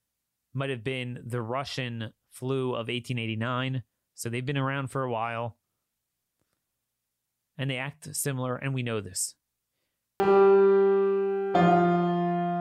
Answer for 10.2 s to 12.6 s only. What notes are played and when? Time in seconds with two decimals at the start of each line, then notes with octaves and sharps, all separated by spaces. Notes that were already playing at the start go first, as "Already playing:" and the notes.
Already playing: G3 G4
11.54 F3 F4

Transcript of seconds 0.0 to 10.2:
might have been the Russian flu of 1889. So they've been around for a while. And they act similar, and we know this.